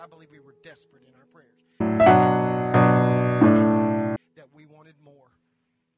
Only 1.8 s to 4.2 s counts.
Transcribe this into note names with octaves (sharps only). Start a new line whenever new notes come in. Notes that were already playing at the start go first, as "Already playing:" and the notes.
Already playing: A2 F#3 D4
E5
B2 F#3 D4 F#5
B2 F#3 D4
A2 A3 D4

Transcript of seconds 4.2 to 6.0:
that we wanted more.